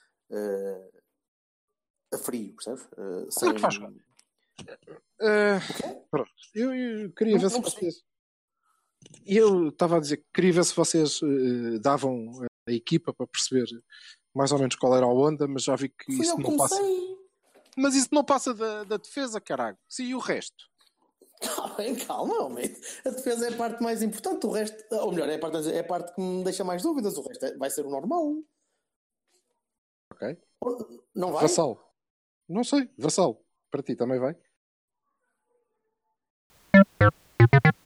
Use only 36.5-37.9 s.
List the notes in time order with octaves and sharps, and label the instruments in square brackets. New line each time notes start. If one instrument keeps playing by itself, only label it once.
[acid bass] G3
G#2
A#2
C#3
D#3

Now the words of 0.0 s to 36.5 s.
eh, a frio, percebes? Eh, Como é que faz pronto. Eu, eu queria Não- ver se não percebi. vocês. Eu estava a dizer que queria ver se vocês davam a equipa para perceber mais ou menos qual era a onda, mas já vi que Fui isso não passa. Mas isso não passa da, da defesa, caralho. Sim, e o resto? Calma, calma, homem. A defesa é a parte mais importante, o resto, ou melhor, é a parte, é a parte que me deixa mais dúvidas, o resto é- vai ser o normal. Ok. Não vai? Vassal. Não sei. Vassal. Para ti também vai?